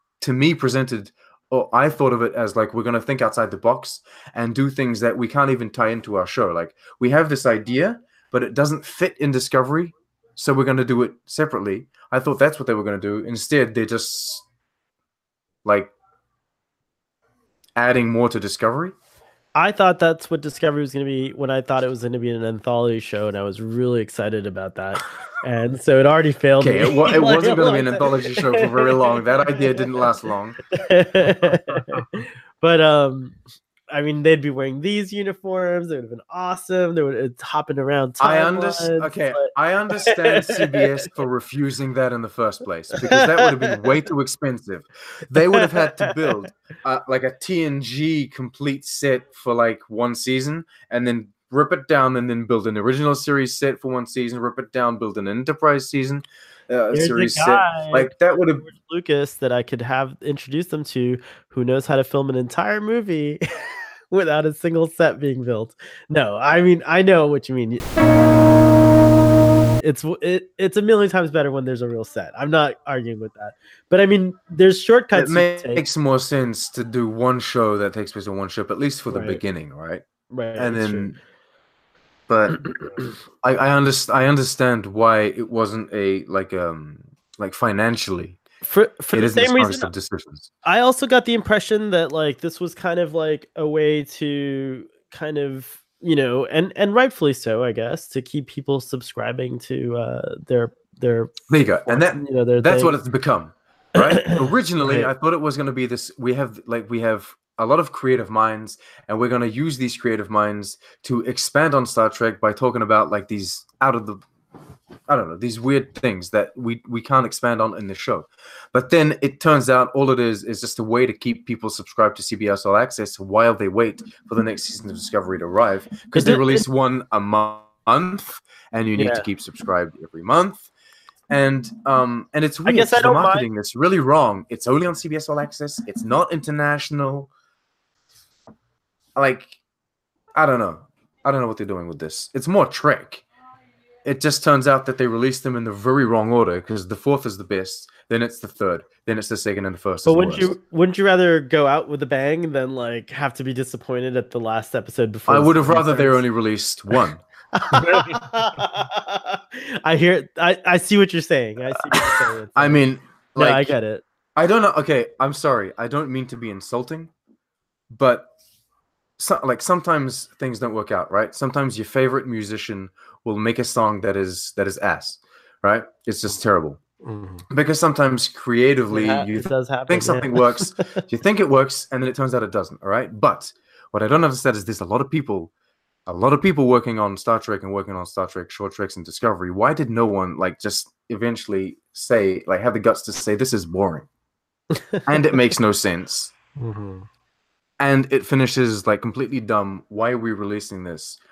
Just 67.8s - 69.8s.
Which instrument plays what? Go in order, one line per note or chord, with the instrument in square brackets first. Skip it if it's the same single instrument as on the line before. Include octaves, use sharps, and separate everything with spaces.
[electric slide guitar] A#2 C#4 E4 [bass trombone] D#4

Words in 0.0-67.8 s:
to me presented or I thought of it as like we're going to think outside the box and do things that we can't even tie into our show. Like we have this idea, but it doesn't fit in Discovery, so we're going to do it separately. I thought that's what they were going to do. Instead, they're just like adding more to Discovery. I thought that's what Discovery was going to be when I thought it was going to be an anthology show, and I was really excited about that. and so it already failed. Okay, me. it, wa- it Like, wasn't going to be an anthology show for very long. That idea didn't last long. but um, I mean, they'd be wearing these uniforms. It would have been awesome. They would it's hopping around. I understand. Okay, but- I understand CBS for refusing that in the first place because that would have been way too expensive. They would have had to build uh, like a TNG complete set for like one season, and then rip it down, and then build an original series set for one season, rip it down, build an Enterprise season uh, series set. Like that would have. Lucas that I could have introduced them to who knows how to film an entire movie without a single set being built. No, I mean I know what you mean.